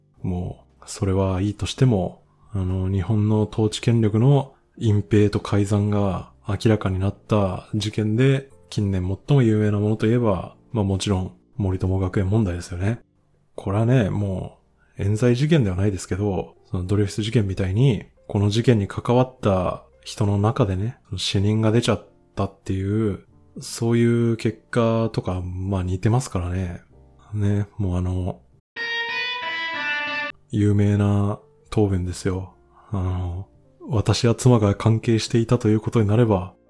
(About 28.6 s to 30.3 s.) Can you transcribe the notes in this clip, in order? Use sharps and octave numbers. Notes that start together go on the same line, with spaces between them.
A#4
B4
E4
D4
D4